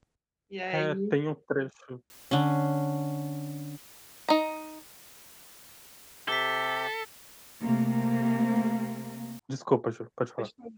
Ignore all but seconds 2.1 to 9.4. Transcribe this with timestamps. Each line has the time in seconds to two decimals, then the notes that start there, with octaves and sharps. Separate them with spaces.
2.31 D3 C#4
4.28 D#4 A#5
6.28 C3 G4 A4 B6 G7
7.64 C3 A3 A#3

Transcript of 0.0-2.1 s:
E é, aí... É, tem um trecho.